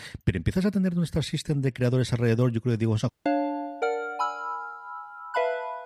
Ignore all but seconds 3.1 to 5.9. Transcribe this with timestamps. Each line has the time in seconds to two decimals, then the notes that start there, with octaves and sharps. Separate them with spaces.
3.26 D4 C#5 F5 A5
3.82 A#4 D5 F#5 F6
4.19 G#5 B5 E6 F6
5.34 B4 E5 F5 A5 B5 F#6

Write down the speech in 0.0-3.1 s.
pero empiezas a tener un Star System de creadores alrededor, yo creo que Diego San